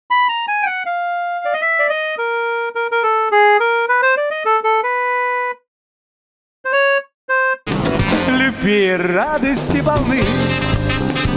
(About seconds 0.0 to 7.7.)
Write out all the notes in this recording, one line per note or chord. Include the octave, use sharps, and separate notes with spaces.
B5
A#5
G#5
G5
F#5
F5
D5
D#5
E5
D5
D#5
A#4
A#4
A#4
A4
G#4
A#4
B4
C5
D5
D#5
A4
A4
B4
C5
C#5
C5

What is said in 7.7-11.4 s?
Любви и радости полны.